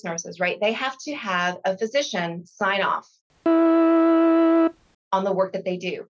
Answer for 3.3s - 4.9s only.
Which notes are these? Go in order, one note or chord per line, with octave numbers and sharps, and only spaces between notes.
E4